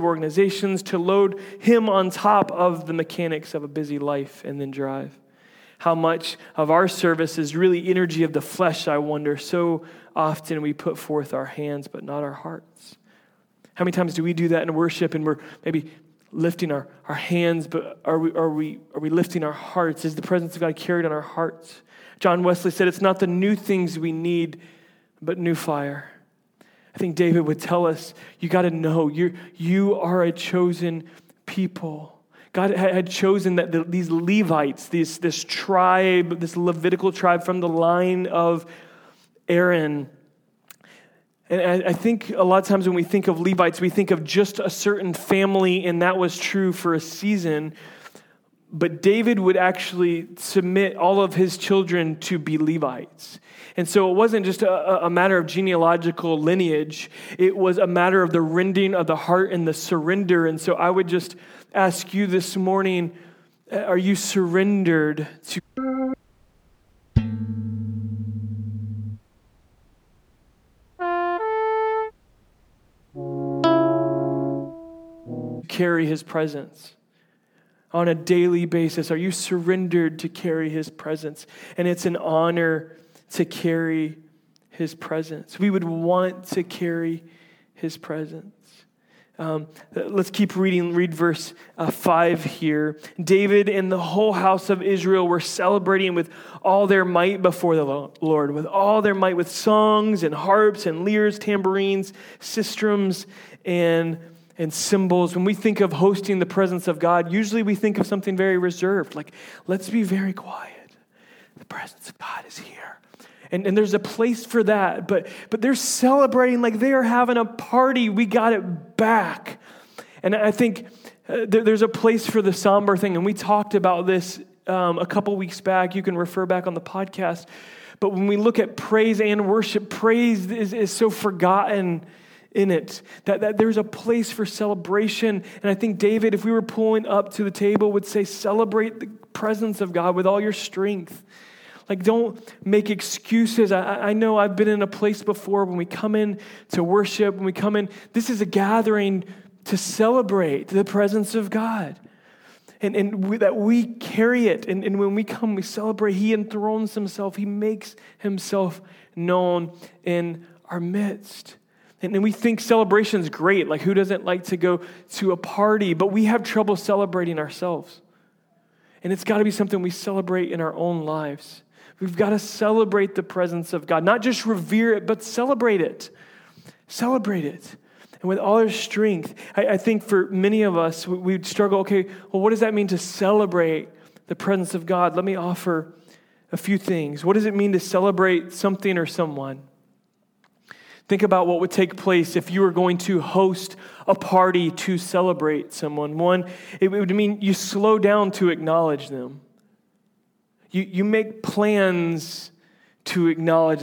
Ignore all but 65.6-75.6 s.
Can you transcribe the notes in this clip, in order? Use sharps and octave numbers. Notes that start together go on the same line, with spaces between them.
C4
G#2 A3 A#3
F4
A4
C#3 C#4 F4
E4
A#2 D#3 B3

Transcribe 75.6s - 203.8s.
carry his presence? On a daily basis, are you surrendered to carry his presence? And it's an honor to carry his presence. We would want to carry his presence. Um, let's keep reading, read verse uh, 5 here. David and the whole house of Israel were celebrating with all their might before the Lord, with all their might, with songs and harps and lyres, tambourines, sistrums, and, and cymbals, When we think of hosting the presence of God, usually we think of something very reserved, like, let's be very quiet. The presence of God is here. And, and there's a place for that, but, but they're celebrating like they are having a party. We got it back. And I think uh, there, there's a place for the somber thing. And we talked about this um, a couple weeks back. You can refer back on the podcast. But when we look at praise and worship, praise is, is so forgotten in it that, that there's a place for celebration. And I think David, if we were pulling up to the table, would say, celebrate the presence of God with all your strength. Like, don't make excuses. I, I know I've been in a place before when we come in to worship, when we come in, this is a gathering to celebrate the presence of God. And, and we, that we carry it. And, and when we come, we celebrate. He enthrones himself, He makes himself known in our midst. And, and we think celebration is great. Like, who doesn't like to go to a party? But we have trouble celebrating ourselves. And it's got to be something we celebrate in our own lives. We've got to celebrate the presence of God, not just revere it, but celebrate it. Celebrate it. And with all our strength, I, I think for many of us, we, would struggle okay, well, what does that mean to celebrate the presence of God? Let me offer a few things. What does it mean to celebrate something or someone? Think about what would take place if you were going to host a party to celebrate someone. One, it would mean you slow down to acknowledge them. You, you make plans to acknowledge